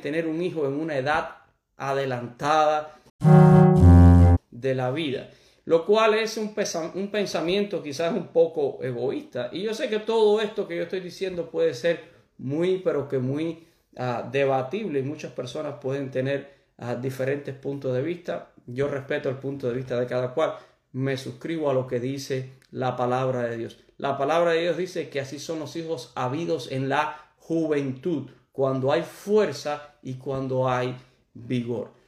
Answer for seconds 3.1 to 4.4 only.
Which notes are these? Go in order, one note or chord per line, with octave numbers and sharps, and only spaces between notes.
D#3 F#3
F2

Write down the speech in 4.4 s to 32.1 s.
de la vida lo cual es un, pensamiento quizás un poco egoísta. Y yo sé que todo esto que yo estoy diciendo puede ser muy, pero que muy ah, debatible y muchas personas pueden tener ah, diferentes puntos de vista. Yo respeto el punto de vista de cada cual. Me suscribo a lo que dice la palabra de Dios. La palabra de Dios dice que así son los hijos habidos en la juventud, cuando hay fuerza y cuando hay vigor.